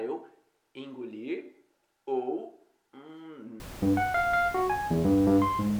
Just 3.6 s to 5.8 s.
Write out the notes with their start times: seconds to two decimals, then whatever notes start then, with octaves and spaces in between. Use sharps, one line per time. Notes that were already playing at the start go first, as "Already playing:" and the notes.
3.82 G2
3.97 F#5
4.14 F5
4.33 F5
4.54 F#4
4.70 G#5
4.91 E2
5.04 G2
5.27 G2
5.42 C6
5.59 G#2